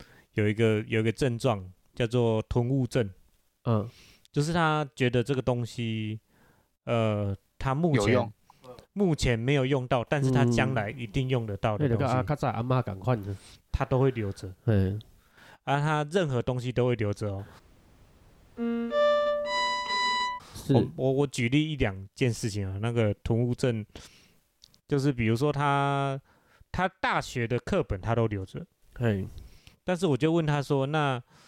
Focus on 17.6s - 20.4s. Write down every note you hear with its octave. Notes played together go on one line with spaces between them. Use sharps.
A#3
D5
B5
B5